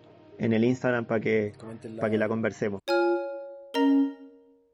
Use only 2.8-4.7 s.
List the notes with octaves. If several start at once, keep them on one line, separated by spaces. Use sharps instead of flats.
F4 C#5 G#5 F6
C#4 A#4 D#5 A#5